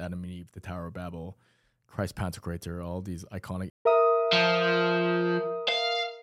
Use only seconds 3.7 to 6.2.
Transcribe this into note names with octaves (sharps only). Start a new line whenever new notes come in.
A#4 E5 D#6
F3
F5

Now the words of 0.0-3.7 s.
Adam and Eve, the Tower of Babel, Christ Pantocrator, all these iconic